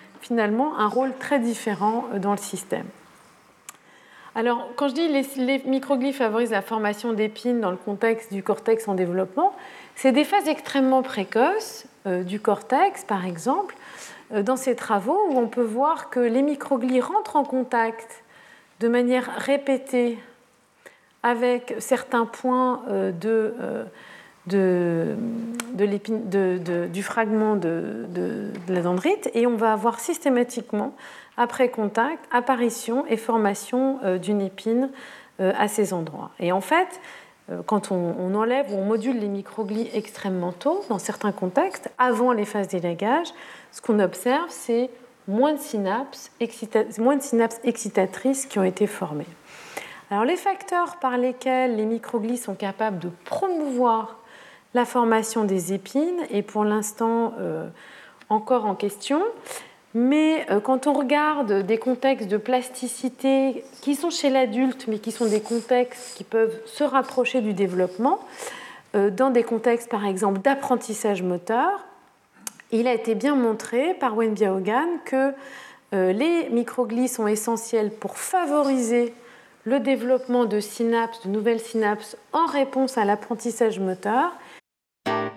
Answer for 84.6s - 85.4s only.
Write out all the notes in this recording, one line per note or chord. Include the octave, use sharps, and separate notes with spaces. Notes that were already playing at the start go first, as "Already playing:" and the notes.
A2 A3 D4 G4 A#4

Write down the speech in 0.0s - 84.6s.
finalement un rôle très différent euh, dans le système. Alors, quand je dis les, les microglies favorisent la formation d'épines dans le contexte du cortex en développement, c'est des phases extrêmement précoces euh, du cortex, par exemple, dans ces travaux où on peut voir que les microglies rentrent en contact de manière répétée avec certains points de, du fragment de, la dendrite et on va avoir systématiquement, après contact, apparition et formation euh, d'une épine euh, à ces endroits. Et en fait, quand on, enlève ou on module les microglies extrêmement tôt, dans certains contextes, avant les phases d'élagage, ce qu'on observe, c'est moins de synapses, moins de synapses excitatrices qui ont été formées. Alors les facteurs par lesquels les microglies sont capables de promouvoir la formation des épines est pour l'instant euh, encore en question. Mais euh, quand on regarde des contextes de plasticité qui sont chez l'adulte, mais qui sont des contextes qui peuvent se rapprocher du développement, euh, dans des contextes par exemple d'apprentissage moteur, il a été bien montré par Wen Biaogan que les microglies sont essentiels pour favoriser le développement de synapses, de nouvelles synapses en réponse à l'apprentissage moteur,